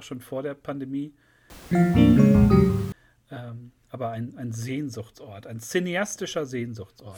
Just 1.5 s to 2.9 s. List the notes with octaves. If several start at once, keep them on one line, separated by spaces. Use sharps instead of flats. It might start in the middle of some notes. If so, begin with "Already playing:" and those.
E3 F3 F5
D#2 A2 F3 A#3 C4 D4
C#3 G#3 C#5
B1 F2 A#2 G#3
D#2 C#3 F#3 G#3 G4 D#6
G#2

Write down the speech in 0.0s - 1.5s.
schon vor der Pandemie.